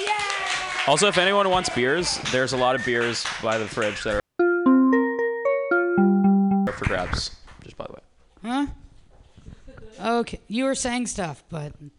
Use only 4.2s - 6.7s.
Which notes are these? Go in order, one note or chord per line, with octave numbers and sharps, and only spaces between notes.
F4
C4
A#4
A#4
C#5
F4
G3
G3
G3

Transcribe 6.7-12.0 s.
up for grabs. Just by the way, Huh? Okay. You were saying stuff, but